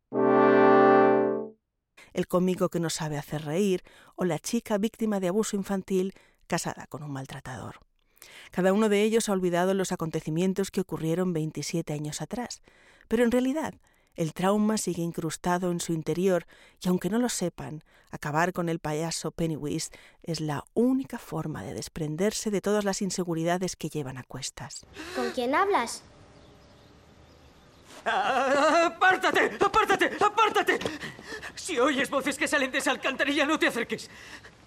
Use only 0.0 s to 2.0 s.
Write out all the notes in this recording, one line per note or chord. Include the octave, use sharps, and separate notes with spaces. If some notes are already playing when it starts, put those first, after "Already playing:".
C3 A3 C4 D4 G4